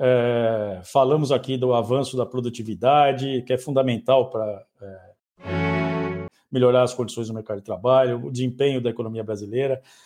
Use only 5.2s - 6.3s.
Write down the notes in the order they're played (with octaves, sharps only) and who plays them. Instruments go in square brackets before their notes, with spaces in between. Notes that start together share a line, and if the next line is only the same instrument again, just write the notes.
[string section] F#2 E3 A3 C#4 F#4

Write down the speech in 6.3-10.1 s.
melhorar as condições do mercado de trabalho, o desempenho da economia brasileira.